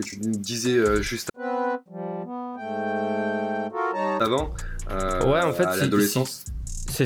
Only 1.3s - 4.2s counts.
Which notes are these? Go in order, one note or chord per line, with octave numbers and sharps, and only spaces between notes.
B3 C4 B4
F3 G3
B3
G#2 A3 G5
F4 F#4 A4 A#4
G3 D#4 C#5 A5 A#5